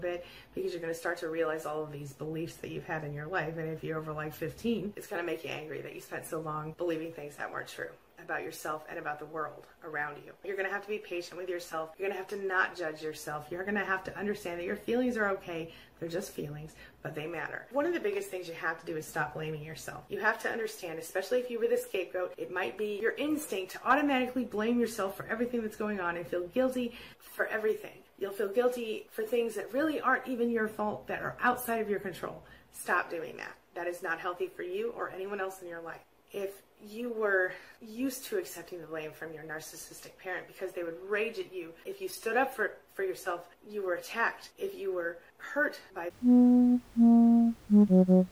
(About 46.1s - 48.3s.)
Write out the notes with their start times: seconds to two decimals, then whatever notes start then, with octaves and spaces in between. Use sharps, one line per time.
46.23 B3
46.97 A#3
47.70 G#3
47.89 F#3
48.07 F#3